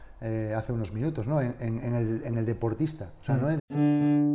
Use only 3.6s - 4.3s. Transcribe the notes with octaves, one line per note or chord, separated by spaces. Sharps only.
D3